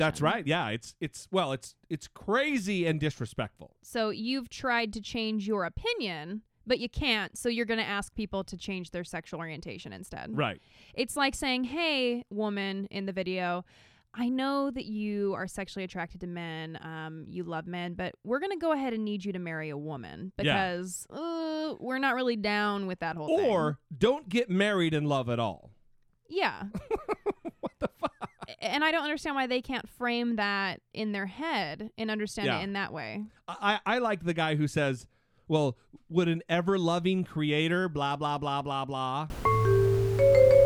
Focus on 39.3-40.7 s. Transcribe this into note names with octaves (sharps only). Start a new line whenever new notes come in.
A2
G4
C#5
C5
C#5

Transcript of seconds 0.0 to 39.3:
That's right. Yeah, it's it's well, it's it's crazy and disrespectful. So you've tried to change your opinion, but you can't. So you're going to ask people to change their sexual orientation instead. Right. It's like saying, "Hey, woman in the video, I know that you are sexually attracted to men. Um, you love men, but we're going to go ahead and need you to marry a woman Yeah. because uh, we're not really down with that whole thing." Or don't get married and love at all. Yeah. what the fuck? And I don't understand why they can't frame that in their head and understand Yeah. it in that way. I, I like the guy who says, well, would an ever loving creator, blah, blah, blah, blah, blah.